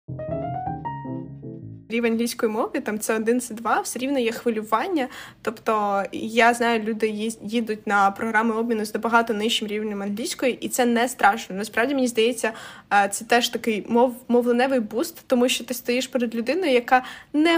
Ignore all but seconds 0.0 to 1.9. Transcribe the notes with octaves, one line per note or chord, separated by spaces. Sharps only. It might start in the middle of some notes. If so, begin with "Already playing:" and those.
F1
D#5
D#2 C#3 E5
F1 F5
F#5
D#2 C#3 G5
C#2 A#5
C3 E3 A3 C4
C#2
C3 E3 A3 C4
A1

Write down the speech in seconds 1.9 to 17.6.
рівень англійської мови, там це один, це два, все рівно є хвилювання. Тобто я знаю, люди їдуть на програми обміну з набагато нижчим рівнем англійської, і це не страшно. Насправді мені здається, це теж такий мов мовленевий буст, тому що ти стоїш перед людиною, яка не